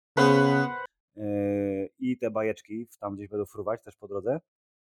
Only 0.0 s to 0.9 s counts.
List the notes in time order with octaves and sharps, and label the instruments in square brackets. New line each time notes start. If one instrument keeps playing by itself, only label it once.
[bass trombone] C#3 [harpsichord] B3 C#4 G#4 [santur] B4 C5 F#5